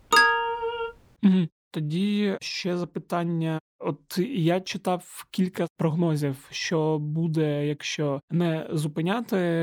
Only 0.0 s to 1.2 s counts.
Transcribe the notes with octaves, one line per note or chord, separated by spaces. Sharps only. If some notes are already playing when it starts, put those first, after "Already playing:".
A#4 D#6 G#6